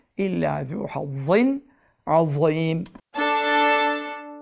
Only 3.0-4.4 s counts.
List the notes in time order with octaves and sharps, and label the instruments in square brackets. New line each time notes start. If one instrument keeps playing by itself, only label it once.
[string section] D4 A4 A5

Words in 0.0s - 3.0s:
İlla zu hazzin azim